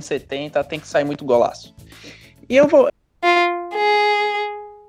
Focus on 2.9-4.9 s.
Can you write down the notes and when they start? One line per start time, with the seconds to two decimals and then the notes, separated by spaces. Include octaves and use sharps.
3.23 F4
3.75 G#4